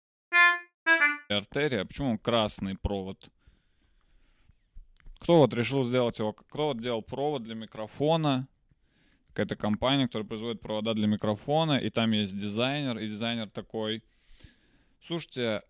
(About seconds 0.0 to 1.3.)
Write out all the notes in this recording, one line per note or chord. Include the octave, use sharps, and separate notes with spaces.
F4
E4
D4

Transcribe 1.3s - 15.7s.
артерия, почему красный провод? Кто вот решил сделать его, кто вот делал провод для микрофона, какая-то компания, которая производит провода для микрофона, и там есть дизайнер, и дизайнер такой, слушайте,